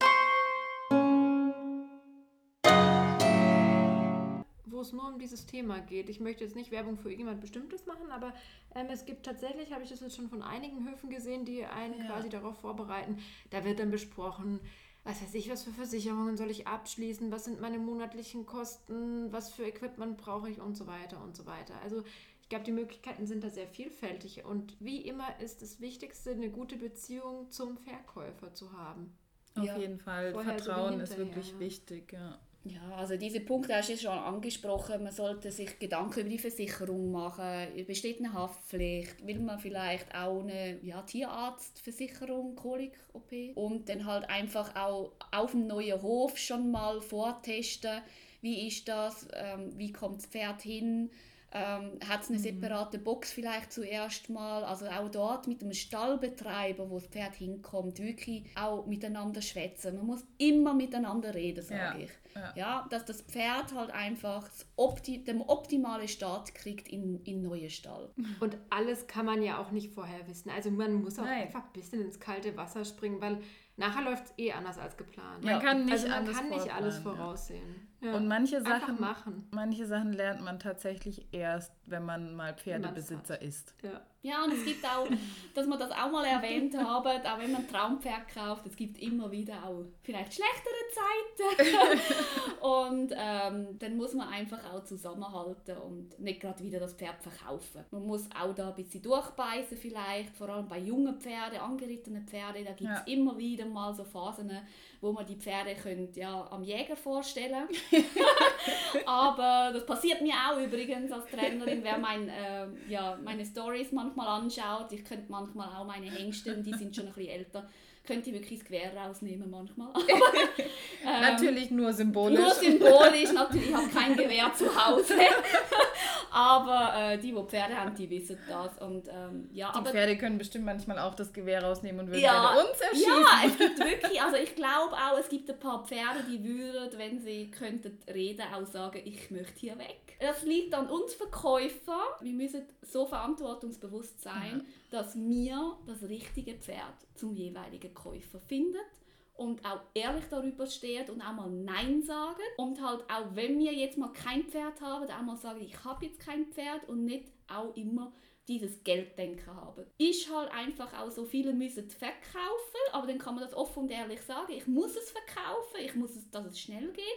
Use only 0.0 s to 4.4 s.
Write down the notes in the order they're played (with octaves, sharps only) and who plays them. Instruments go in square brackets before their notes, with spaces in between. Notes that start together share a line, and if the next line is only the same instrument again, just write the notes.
[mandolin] C5 C6 C#6
[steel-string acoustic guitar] C#4
[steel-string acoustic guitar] F#2 C#3 [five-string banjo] F4 D#5 F#5
[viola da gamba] A2 F#3 [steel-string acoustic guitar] C#3 G4 E5